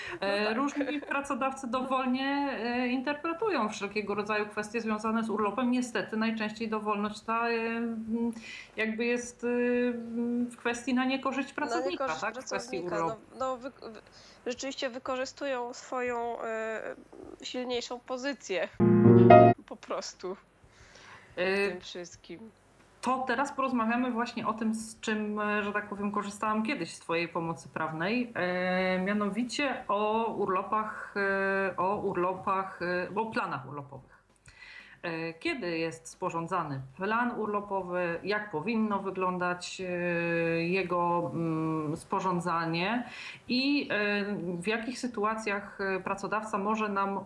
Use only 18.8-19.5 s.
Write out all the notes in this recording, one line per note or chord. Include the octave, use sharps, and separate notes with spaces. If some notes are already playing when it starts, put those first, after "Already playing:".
Already playing: A#2 F3 G#3
A#2 F#3
D#5 F5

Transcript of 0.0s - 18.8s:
tak. Różni pracodawcy dowolnie e, interpretują wszelkiego rodzaju kwestie związane z urlopem. Niestety najczęściej dowolność ta e, jakby jest w kwestii na niekorzyść pracownika, na niekorzyść tak? Pracownika. No, no wy, wy, rzeczywiście wykorzystują swoją y, silniejszą pozycję